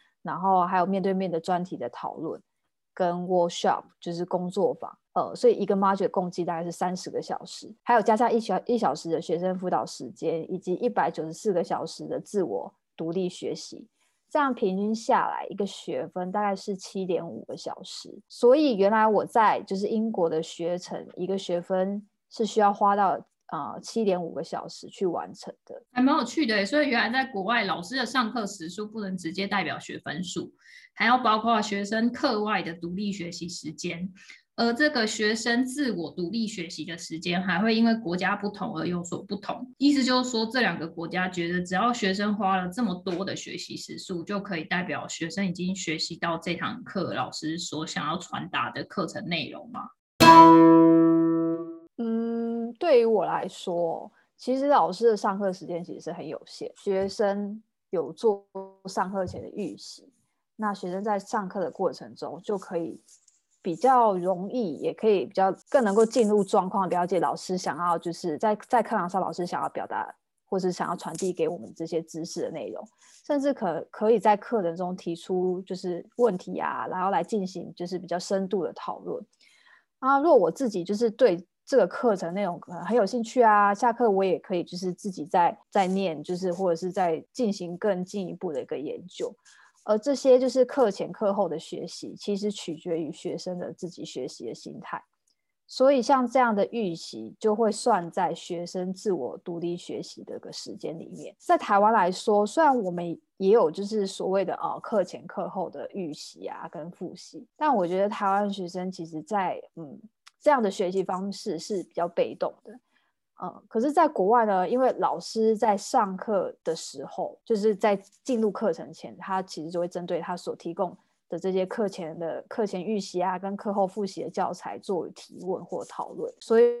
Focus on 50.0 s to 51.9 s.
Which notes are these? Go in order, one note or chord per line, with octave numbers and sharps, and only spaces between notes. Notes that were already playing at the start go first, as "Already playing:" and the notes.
E3 E4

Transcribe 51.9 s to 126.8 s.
嗯，对于我来说。其实老师的上课时间其实是很有限，学生有做上课前的预习，那学生在上课的过程中就可以比较容易，也可以比较更能够进入状况，了解老师想要就是在在课堂上老师想要表达或是想要传递给我们这些知识的内容，甚至可可以在课程中提出就是问题啊，然后来进行就是比较深度的讨论啊。如果我自己就是对。这个课程内容很有兴趣啊，下课我也可以就是自己在在念，就是或者是在进行更进一步的一个研究。而这些就是课前课后的学习，其实取决于学生的自己学习的心态。所以像这样的预习就会算在学生自我独立学习的个时间里面。在台湾来说，虽然我们也有就是所谓的呃课前课后的预习啊跟复习，但我觉得台湾学生其实在嗯这样的学习方式是比较被动的。嗯，可是，在国外呢，因为老师在上课的时候，就是在进入课程前，他其实就会针对他所提供。的这些课前的课前预习啊，跟课后复习的教材做提问或讨论，所以